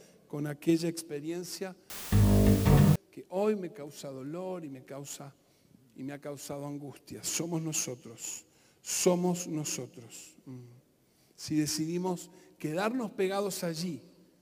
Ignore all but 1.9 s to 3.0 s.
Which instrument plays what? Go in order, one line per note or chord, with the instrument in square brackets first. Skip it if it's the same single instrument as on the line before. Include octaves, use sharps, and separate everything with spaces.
[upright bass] G1
G2
F#1 D3
G2 D#3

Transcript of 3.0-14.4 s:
que hoy me causa dolor y me causa y me ha causado angustia. Somos nosotros. Somos nosotros. Mm. Si decidimos quedarnos pegados allí